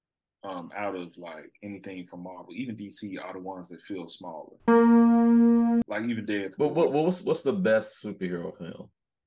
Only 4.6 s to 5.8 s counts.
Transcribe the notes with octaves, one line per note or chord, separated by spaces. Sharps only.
A#3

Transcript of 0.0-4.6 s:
um, out of like anything from Marvel, even DC are the ones that feel smaller.